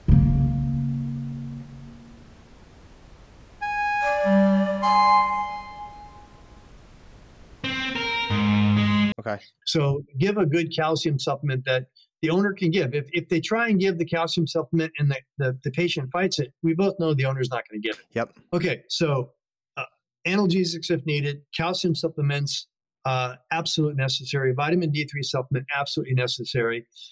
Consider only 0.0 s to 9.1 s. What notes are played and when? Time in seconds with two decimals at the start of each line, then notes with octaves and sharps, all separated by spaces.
0.08 C#3 A#3
3.62 G#5
4.02 D5
4.25 G3
4.82 G#5 C6
7.64 C4
7.96 A#4
8.30 G#2
8.77 G#3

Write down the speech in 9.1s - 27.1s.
Okay. So give a good calcium supplement that the owner can give. If, if they try and give the calcium supplement and the, the, the patient fights it, we both know the owner's not going to give it. Yep. Okay, so analgesics if needed, calcium supplements, uh, absolute necessary, vitamin D3 supplement, absolutely necessary.